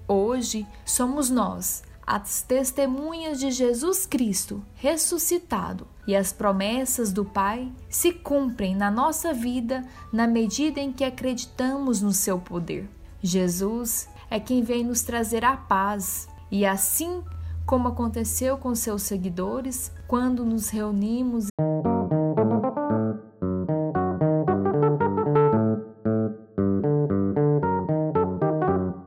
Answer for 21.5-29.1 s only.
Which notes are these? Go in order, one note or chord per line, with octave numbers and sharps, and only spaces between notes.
D#3
F#2 A#3
D#3
A2 A3
A#3
C4
D4
A2
F#2
D#3
F#2 F#4
D#3
G2 F#4
G4
D3
A4
G2 A#4
A4
D3
A4
A2
A2
G2
D3
G2
D3
F#2 A#4
D#3
F#2 A4
D#3 G4
F#4
F#2 G4